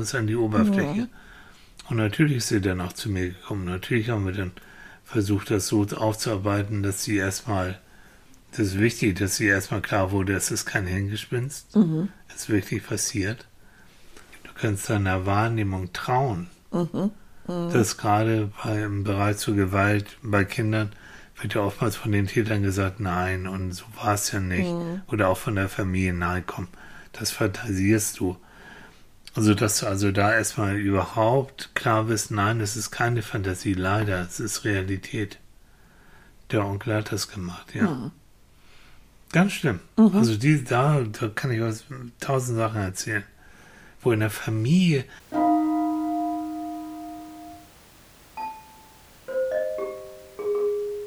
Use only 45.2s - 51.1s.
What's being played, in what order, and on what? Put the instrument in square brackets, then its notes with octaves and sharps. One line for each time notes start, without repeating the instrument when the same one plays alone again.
[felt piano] D#4 F5 B5
[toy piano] A5
C5
D#5
G4
G#4
G#4